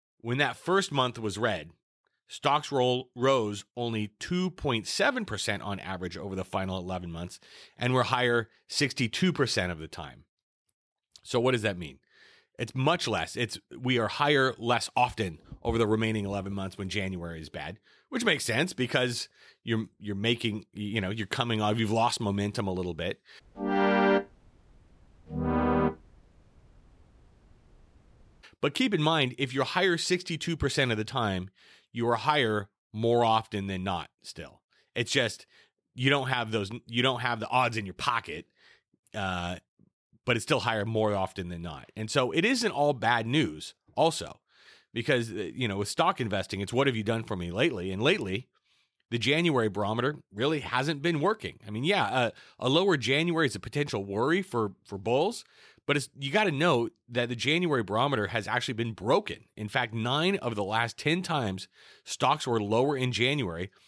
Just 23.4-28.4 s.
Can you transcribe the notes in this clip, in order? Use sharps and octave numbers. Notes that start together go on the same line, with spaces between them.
G3 A#3 D4 G4
D#2 D#3 G3 B3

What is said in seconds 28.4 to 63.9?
But keep in mind if you're higher 62% of the time, you are higher more often than not still. It's just you don't have those you don't have the odds in your pocket uh, but it's still higher more often than not and so it isn't all bad news also because uh, you know with stock investing it's what have you done for me lately and lately the January barometer really hasn't been working. I mean, yeah, uh, a lower January is a potential worry for for bulls, but it's, you got to note that the January barometer has actually been broken. In fact, nine of the last ten times stocks were lower in January,